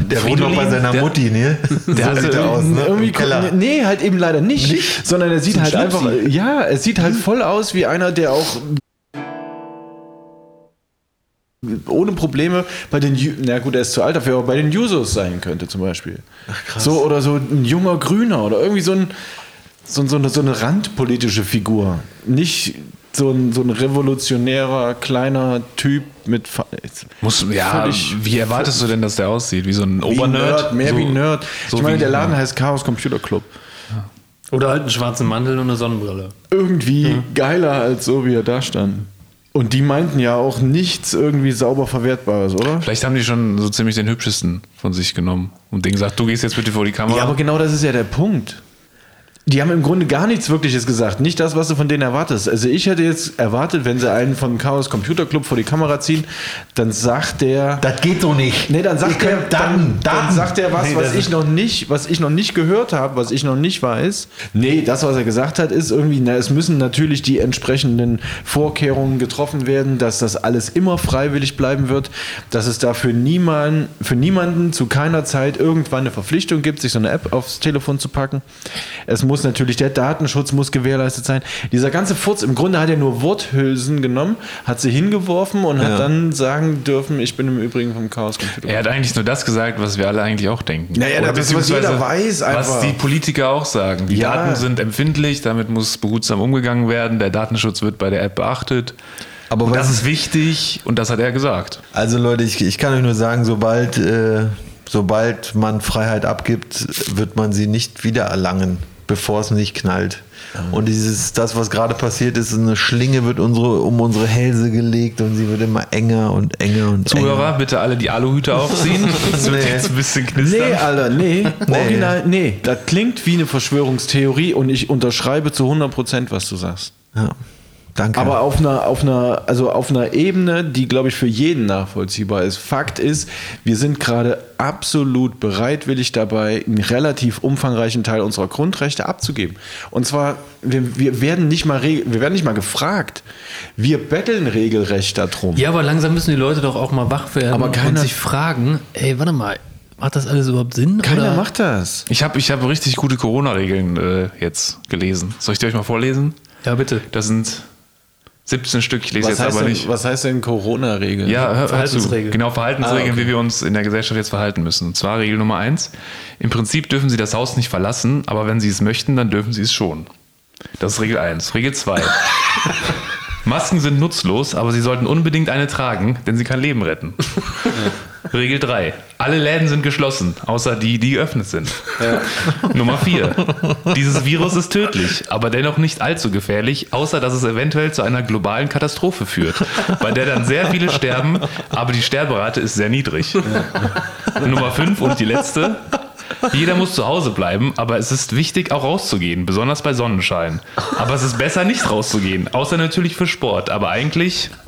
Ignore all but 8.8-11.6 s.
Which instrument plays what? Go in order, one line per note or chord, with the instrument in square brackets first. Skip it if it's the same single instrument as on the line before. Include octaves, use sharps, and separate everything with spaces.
[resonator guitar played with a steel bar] D3 E3 A#3 B3 D4 E4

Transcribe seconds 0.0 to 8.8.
Der wohnt noch bei seiner der, Mutti, ne? Der hatte sieht er aus, ne? Irgendwie Im Keller. Nee, halt eben leider nicht. Sondern er sieht So halt einfach, Schnipsi. ja, es sieht halt voll aus wie einer, der auch